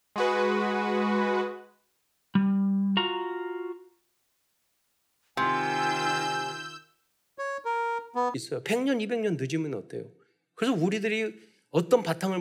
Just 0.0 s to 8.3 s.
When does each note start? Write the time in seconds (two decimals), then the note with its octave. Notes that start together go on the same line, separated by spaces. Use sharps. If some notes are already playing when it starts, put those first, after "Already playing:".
0.16 G#3 F#4 B4
2.35 G3
2.97 F4 F#4 A#5
5.37 C3 D#3 F4 G#5 E6 G6
7.38 C#5
7.65 A#4
8.15 B3